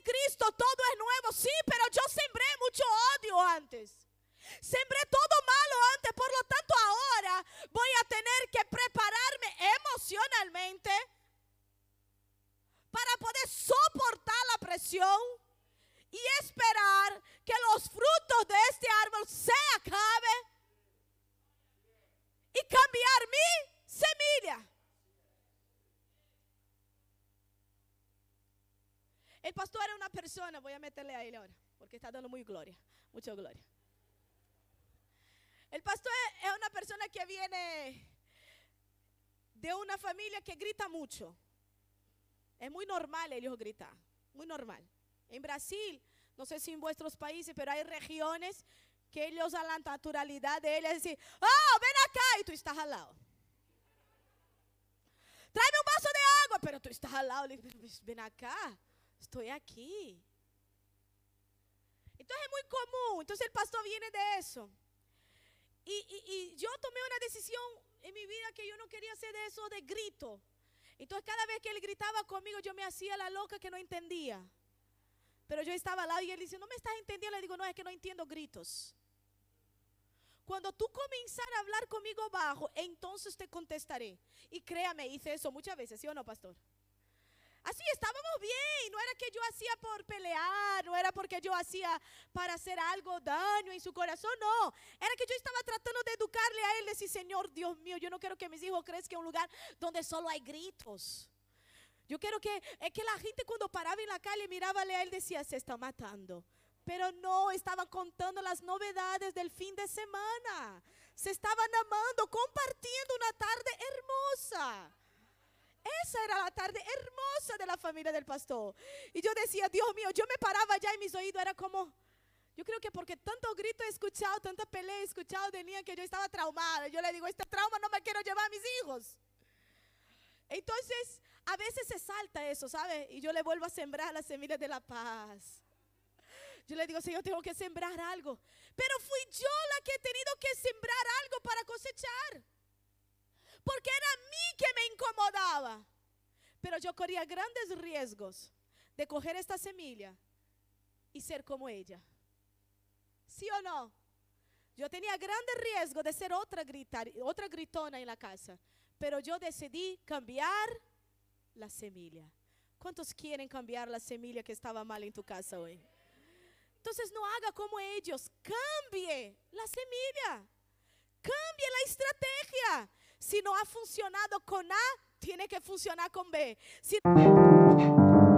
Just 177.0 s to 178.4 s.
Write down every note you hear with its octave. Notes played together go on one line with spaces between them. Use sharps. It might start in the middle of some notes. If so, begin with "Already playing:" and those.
F3
D#3
G3
F3
D#3
D3
G2
G#2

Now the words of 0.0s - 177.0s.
Cristo, todo es nuevo. Sí, pero yo sembré mucho odio antes. Sembré todo malo antes, por lo tanto ahora voy a tener que prepararme emocionalmente para poder soportar la presión y esperar que los frutos de este árbol se acaben y cambiar mi semilla. El pastor era una persona, voy a meterle a él ahora, porque está dando muy gloria, mucha gloria. El pastor es una persona que viene de una familia que grita mucho. Es muy normal ellos gritar, muy normal. En Brasil, no sé si en vuestros países, pero hay regiones que ellos a la naturalidad de ellos decir, oh, ven acá y tú estás al lado. Tráeme un vaso de agua, pero tú estás al lado. Ven acá. Estoy aquí. Entonces es muy común. Entonces el pastor viene de eso. Y, yo tomé una decisión en mi vida que yo no quería hacer de eso de grito. Entonces cada vez que él gritaba conmigo yo me hacía la loca que no entendía. Pero yo estaba al lado y él dice, no me estás entendiendo. Le digo, no, es que no entiendo gritos. Cuando tú comenzar a hablar conmigo bajo, entonces te contestaré. Y créame, hice eso muchas veces, ¿sí o no, pastor? Así estábamos que yo hacía por pelear, no era porque yo hacía para hacer algo daño en su corazón, no. Era que yo estaba tratando de educarle a él, decir, Señor, Dios mío, yo no quiero que mis hijos crezcan en un lugar donde solo hay gritos. Yo quiero que, es que la gente cuando paraba en la calle miraba a él decía, se está matando. Pero no, estaban contando las novedades del fin de semana. Se estaban amando, compartiendo una tarde hermosa. Esa era la tarde hermosa de la familia del pastor. Y yo decía, Dios mío, yo me paraba ya en mis oídos, era como, yo creo que porque tanto grito he escuchado, tanta pelea he escuchado de niña que yo estaba traumada. Yo le digo, este trauma no me quiero llevar a mis hijos. Entonces, a veces se salta eso, ¿sabe? Y yo le vuelvo a sembrar las semillas de la paz. Yo le digo, Señor, tengo que sembrar algo. Pero fui yo la que he tenido que sembrar algo para cosechar porque era a mí que me incomodaba. Pero yo corría grandes riesgos de coger esta semilla y ser como ella. ¿Sí o no? Yo tenía grandes riesgos de ser otra, gritar, otra gritona en la casa. Pero yo decidí cambiar la semilla. ¿Cuántos quieren cambiar la semilla que estaba mal en tu casa hoy? Entonces no haga como ellos. Cambie la semilla. Cambie la estrategia. Si no ha funcionado con A, tiene que funcionar con B. Si